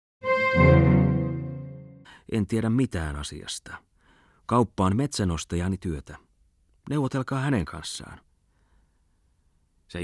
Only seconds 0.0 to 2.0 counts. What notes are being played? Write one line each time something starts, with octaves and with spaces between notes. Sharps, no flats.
C5
E2 C#3 F#3